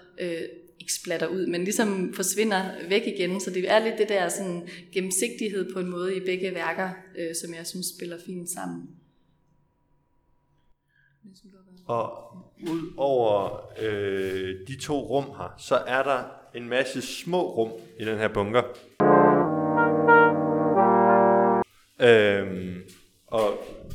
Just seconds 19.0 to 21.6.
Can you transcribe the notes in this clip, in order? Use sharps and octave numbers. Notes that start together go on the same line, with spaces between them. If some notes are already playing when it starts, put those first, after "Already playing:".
Already playing: D2 D3 F3 G#3
C5
G2 D#3 A#3
A#4
A#4
A#2 G3 A#3 G4
F4